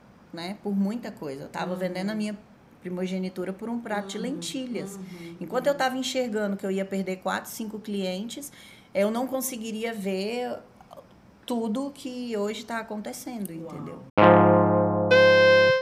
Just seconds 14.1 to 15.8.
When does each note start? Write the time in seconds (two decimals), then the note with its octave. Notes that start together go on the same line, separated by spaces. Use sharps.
14.18 G#2 F3
15.11 C5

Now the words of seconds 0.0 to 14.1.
né, por muita coisa. Eu estava uhum. vendendo a minha primogenitura por um prato uhum. de lentilhas. Uhum. Enquanto eu estava enxergando que eu ia perder quatro, cinco clientes, eu não conseguiria ver tudo que hoje está acontecendo, entendeu?